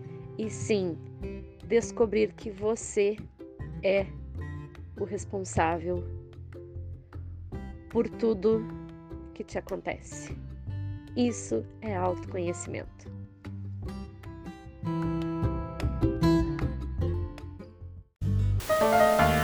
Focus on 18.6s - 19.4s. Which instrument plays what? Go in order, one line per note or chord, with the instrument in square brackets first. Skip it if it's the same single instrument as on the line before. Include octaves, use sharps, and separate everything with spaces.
[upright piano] D#5
[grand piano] A3 [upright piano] D5
[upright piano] F5
D#5
[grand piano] D#2 [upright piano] F5